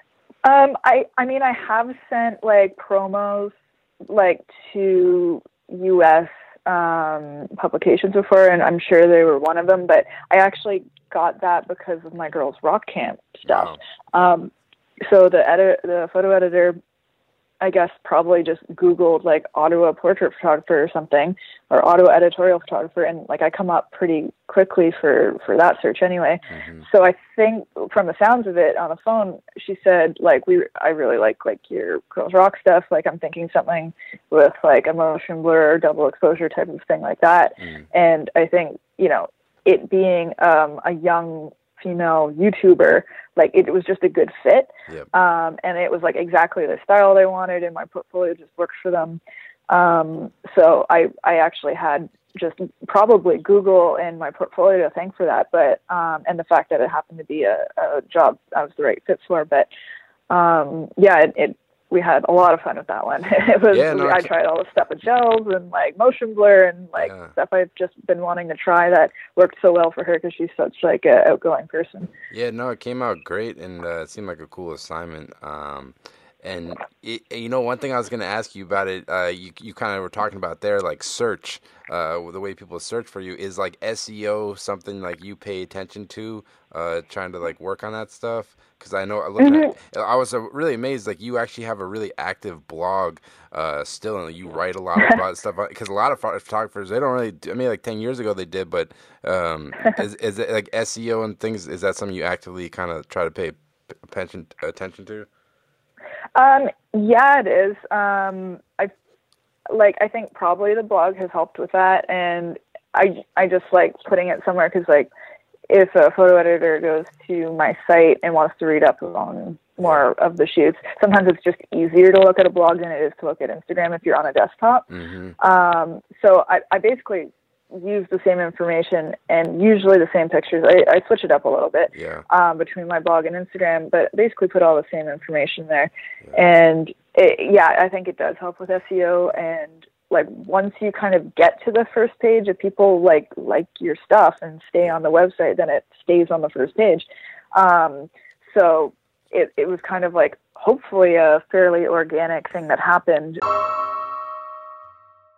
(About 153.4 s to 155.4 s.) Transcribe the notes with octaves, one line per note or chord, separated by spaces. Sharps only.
D#5 C6 C#6 E6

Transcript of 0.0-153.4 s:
Um, I I mean I have sent like promos like to U.S. Um, publications before, and I'm sure they were one of them. But I actually got that because of my girls' rock camp stuff. Wow. Um, so the edit, the photo editor I guess probably just Googled like Ottawa portrait photographer or something, or Ottawa editorial photographer, and like I come up pretty quickly for for that search anyway. Mm-hmm. So I think from the sounds of it on the phone, she said like we I really like like your girls rock stuff. Like I'm thinking something with like a motion blur, double exposure type of thing like that. Mm. And I think you know it being um, a young female YouTuber, like it was just a good fit. Yep. Um, and it was like exactly the style they wanted, and my portfolio just worked for them. Um, so I I actually had just probably Google and my portfolio to thank for that, but um, and the fact that it happened to be a, a job I was the right fit for. But um, yeah, it, it we had a lot of fun with that one. it was yeah, no, I tried all the stuff with gels and like motion blur and like yeah. stuff I've just been wanting to try that worked so well for her because she's such like a outgoing person. Yeah, no, it came out great and uh, it seemed like a cool assignment. Um, and it, you know, one thing I was going to ask you about it, uh, you you kind of were talking about there, like search, uh, the way people search for you is like SEO something like you pay attention to, uh, trying to like work on that stuff. Because I know, looking mm-hmm. at, I was uh, really amazed. Like you actually have a really active blog uh, still, and you write a lot about stuff. Because a lot of photographers, they don't really. I mean, like ten years ago they did, but um, is is it like SEO and things? Is that something you actively kind of try to pay attention attention to? Um, yeah, it is. Um, I like. I think probably the blog has helped with that, and I I just like putting it somewhere because like if a photo editor goes to my site and wants to read up on more of the shoots, sometimes it's just easier to look at a blog than it is to look at Instagram if you're on a desktop. Mm-hmm. Um, so I, I basically use the same information and usually the same pictures. I, I switch it up a little bit yeah. um, between my blog and Instagram, but basically put all the same information there. Yeah. And it, yeah, I think it does help with SEO. And like once you kind of get to the first page, if people like like your stuff and stay on the website, then it stays on the first page. Um, so it it was kind of like hopefully a fairly organic thing that happened.